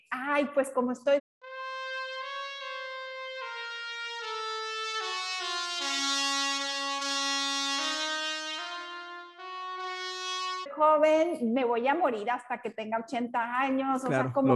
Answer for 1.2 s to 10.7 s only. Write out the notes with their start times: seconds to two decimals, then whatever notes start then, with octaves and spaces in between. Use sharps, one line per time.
1.43 C5
2.22 C#5
2.62 C5
3.42 A#4
4.22 A4
5.01 F#4
5.41 F4
5.80 C#4
6.60 C#4
7.00 C#4
7.79 D#4
8.59 F4
9.39 F#4
9.78 F#4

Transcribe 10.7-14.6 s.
joven, me voy a morir hasta que tenga 80 años. o sea, como lo